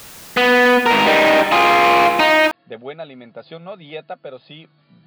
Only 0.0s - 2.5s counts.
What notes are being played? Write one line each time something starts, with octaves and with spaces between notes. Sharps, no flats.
B3
G#2 A#4
G3 D#4
F4 G#4
D#4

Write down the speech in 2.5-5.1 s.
buena alimentación, no dieta, pero sí